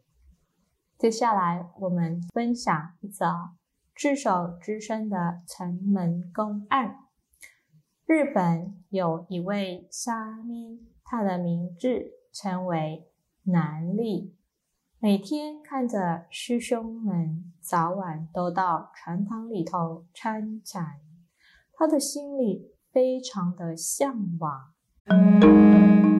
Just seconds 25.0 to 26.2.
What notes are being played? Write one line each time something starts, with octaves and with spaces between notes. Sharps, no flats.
F#3 G#3
D#4 A#4
F#3
D#4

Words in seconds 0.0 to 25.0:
接下来我们分享一则智手之声的禅门公案。日本有一位沙弥，他的名字称为南利，每天看着师兄们早晚都到禅堂里头参禅，他的心里非常的向往，